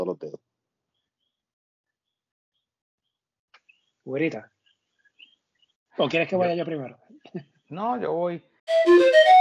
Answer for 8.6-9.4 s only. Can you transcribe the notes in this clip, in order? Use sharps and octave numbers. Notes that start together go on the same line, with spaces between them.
E5
F4
C5
D#5
F#5